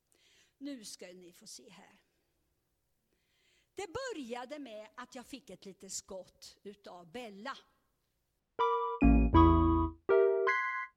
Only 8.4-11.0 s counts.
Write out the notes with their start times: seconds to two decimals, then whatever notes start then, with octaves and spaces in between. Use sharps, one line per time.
8.59 A#4 B5 D6
9.01 A1 A#3 C#4 D#7
9.33 A1 E2 E4 B5 C#6 D#6
10.09 G4 A#4 E5
10.47 C6 F#6 G#6 B6 C7